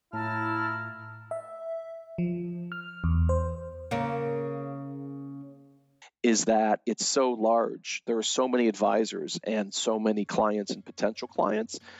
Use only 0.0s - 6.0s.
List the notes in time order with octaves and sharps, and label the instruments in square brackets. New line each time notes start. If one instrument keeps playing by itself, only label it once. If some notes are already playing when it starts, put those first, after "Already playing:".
[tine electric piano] A2 [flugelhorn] E4 [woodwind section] F4 A#5 F6 [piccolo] A5
[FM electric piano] E5
F3
F6
E2
C5
[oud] C#3 A#3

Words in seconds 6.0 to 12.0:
is that it's so large. There are so many advisors and so many clients and potential clients